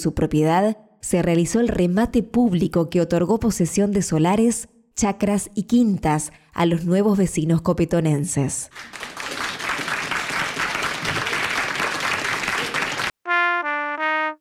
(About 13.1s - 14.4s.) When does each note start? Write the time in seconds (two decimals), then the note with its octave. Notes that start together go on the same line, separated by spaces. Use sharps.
13.28 F4
13.63 D4
13.97 D#4